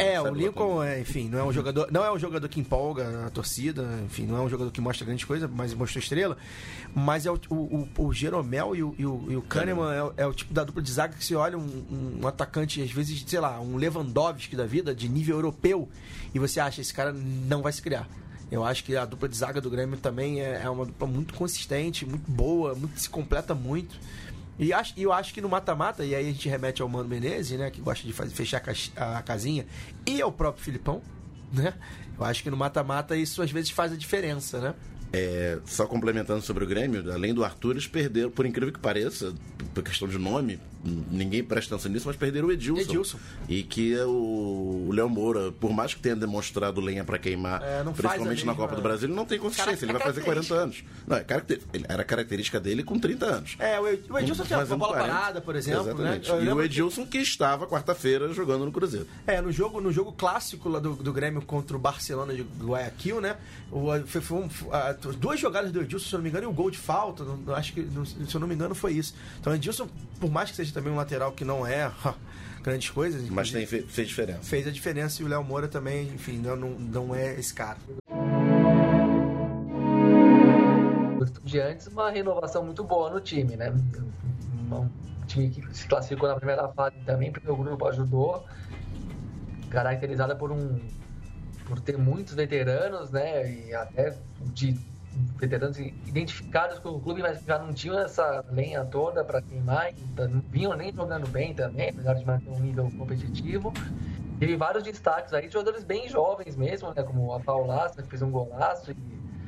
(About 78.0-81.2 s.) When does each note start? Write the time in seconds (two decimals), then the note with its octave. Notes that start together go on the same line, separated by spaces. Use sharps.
78.12 D#2 C#3 E3 A3 E4
79.75 C#3 G#3 B3 D#4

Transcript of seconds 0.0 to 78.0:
É, o Lincoln, é, enfim, não é um jogador, não é um jogador que empolga a torcida, enfim, não é um jogador que mostra grande coisa, mas mostrou estrela. Mas é o, o, o Jeromel e o, e o, e o Kahneman é, é, o tipo da dupla de zaga que se olha um, um, atacante, às vezes, sei lá, um Lewandowski da vida, de nível europeu, e você acha esse cara não vai se criar. Eu acho que a dupla de zaga do Grêmio também é, é uma dupla muito consistente, muito boa, muito, se completa muito. E acho, eu acho que no mata-mata, e aí a gente remete ao Mano Menezes, né? Que gosta de fazer, fechar a casinha, e ao próprio Filipão, né? Eu acho que no mata-mata isso às vezes faz a diferença, né? É, só complementando sobre o Grêmio, além do Arthur, eles perderam, por incrível que pareça, por questão de nome, ninguém presta atenção nisso, mas perderam o Edilson. Edilson. E que é o, o Léo Moura, por mais que tenha demonstrado lenha para queimar, é, principalmente na Copa do Brasil, ele não tem consistência, ele vai fazer 40 anos. Não, é era característica dele com 30 anos. É, o Edilson tinha uma bola 40, parada, por exemplo. Né? Exatamente. Né? E o Edilson que... que estava quarta-feira jogando no Cruzeiro. É, no jogo, no jogo clássico lá do, do Grêmio contra o Barcelona de Guayaquil, né? O, foi, foi um, a, duas jogadas do Edilson, se eu não me engano, e o gol de falta. Não, acho que, não, se eu não me engano, foi isso. Então, Gilson, por mais que seja também um lateral que não é grandes coisas. Mas tem, fez diferença. Fez a diferença e o Léo Moura também, enfim, não, não, não é esse cara.